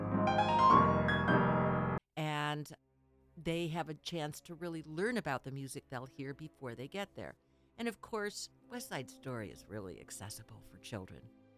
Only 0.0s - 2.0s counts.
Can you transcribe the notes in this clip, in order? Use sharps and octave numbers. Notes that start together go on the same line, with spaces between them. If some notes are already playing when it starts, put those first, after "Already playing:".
Already playing: G#1 G#2 F3 C4
G#1 G#2 F3 C4
G5
G#5
A#5
C6
F1 F2 D#3 G3 A#3 C#6
G#6
F1 F2 D#3 G3 A#3 G6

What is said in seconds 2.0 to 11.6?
And they have a chance to really learn about the music they'll hear before they get there. And of course, West Side Story is really accessible for children.